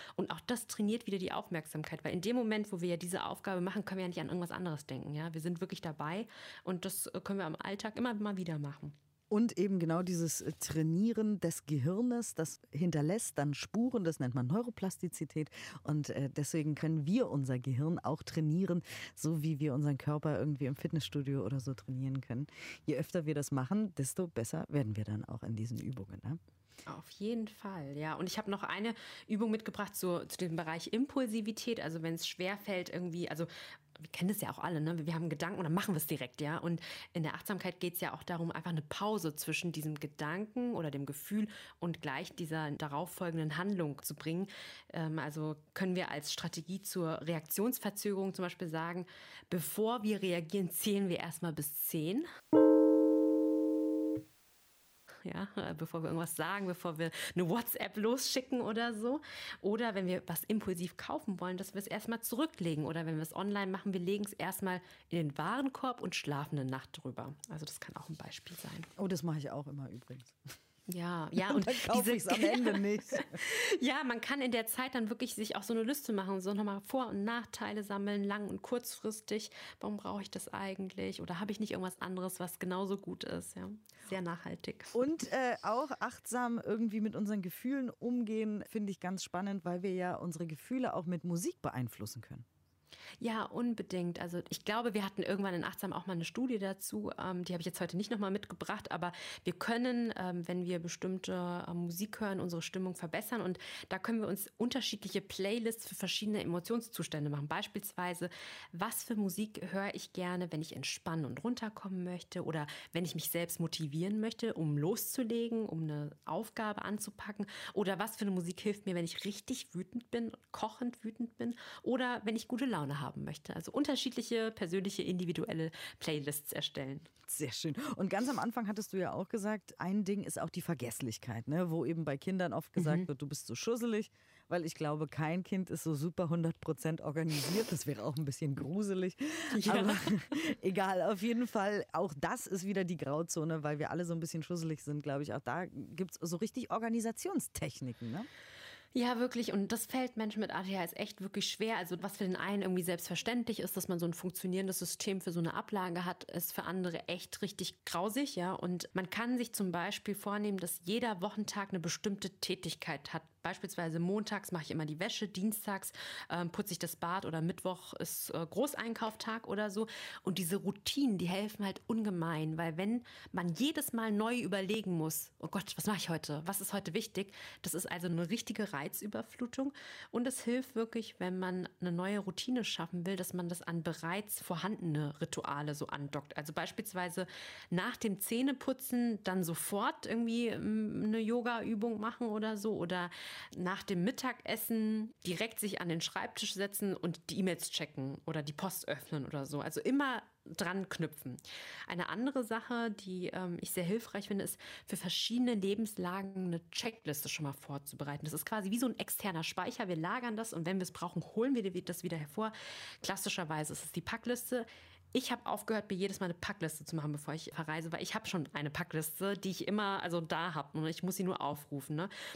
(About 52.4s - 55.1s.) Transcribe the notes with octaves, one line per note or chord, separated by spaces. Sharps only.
D#4 A4 C5